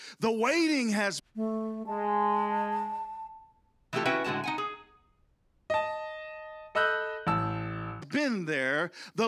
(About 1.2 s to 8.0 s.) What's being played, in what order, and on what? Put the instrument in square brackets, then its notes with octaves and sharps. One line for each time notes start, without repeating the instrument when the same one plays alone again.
[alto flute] A3
[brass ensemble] G#3 [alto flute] A5
[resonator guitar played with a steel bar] E3 A3 E4 F4 G4 A4
C#4 E4 F#4 B4 E5 G5
A2 D3 G#3 F#4 A5
D#4 F#5 G#5
G#4
[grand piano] D#5 A5
A4 D#5 B5 E6 F#6 G6
A1 A5 E6